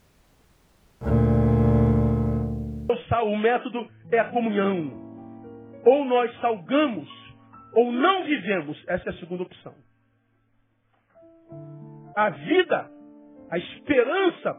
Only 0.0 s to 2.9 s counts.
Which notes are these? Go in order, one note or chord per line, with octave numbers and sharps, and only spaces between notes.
D2 A#2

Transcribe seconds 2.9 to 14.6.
o sal, o método é a comunhão. Ou nós salgamos, ou não vivemos. Essa é a segunda opção. A vida, a esperança